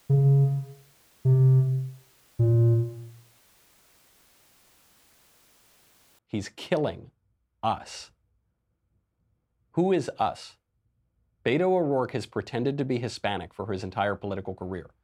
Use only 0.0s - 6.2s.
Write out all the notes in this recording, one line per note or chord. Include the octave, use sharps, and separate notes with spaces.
C#3
C3
A#2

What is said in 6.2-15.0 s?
He's killing us. Who is us? Beto O'Rourke has pretended to be Hispanic for his entire political career.